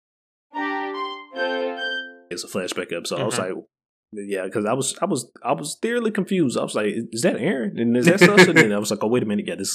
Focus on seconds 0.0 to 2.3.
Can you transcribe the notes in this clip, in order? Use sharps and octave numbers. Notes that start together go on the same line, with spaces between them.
D4 G4 A#5
C6
C4 F4 A4 G6
G6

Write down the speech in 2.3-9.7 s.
it's a flashback episode." I was Mhm. like, "Yeah," because I was, I was, I was thoroughly confused. I was like, "Is that Eren? And is that such?" And then I was like, "Oh, wait a minute, yeah, this